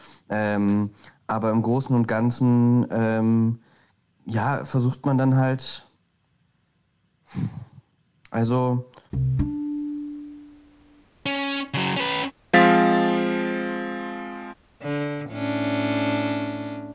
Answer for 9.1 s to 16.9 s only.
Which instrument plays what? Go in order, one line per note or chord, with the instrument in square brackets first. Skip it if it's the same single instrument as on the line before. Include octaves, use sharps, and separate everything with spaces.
[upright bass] C2
D4
[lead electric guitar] C#4
C#3 F#3
C#4 B4
[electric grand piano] F3 G#3 C4 F5 A6 B6
[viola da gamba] D3
A2 C#4 D4